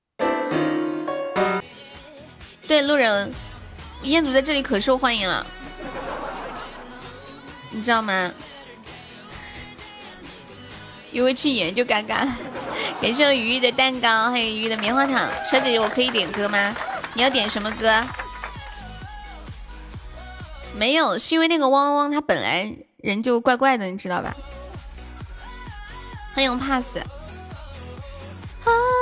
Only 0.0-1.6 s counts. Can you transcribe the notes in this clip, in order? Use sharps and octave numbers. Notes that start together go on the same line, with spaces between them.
A3 B3 C4 D4 E4
D#3 C#4 F4
C#5
F#3 G3 F#4 D5 D#5